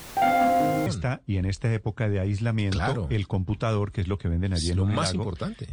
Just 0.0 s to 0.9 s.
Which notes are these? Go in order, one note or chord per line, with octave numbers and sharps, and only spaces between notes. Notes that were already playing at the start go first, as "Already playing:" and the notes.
G5
C4 F5
C4
D#3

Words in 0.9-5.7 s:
esta, y en esta época de aislamiento, Claro. el computador, que es lo que venden allí Es en lo más importante.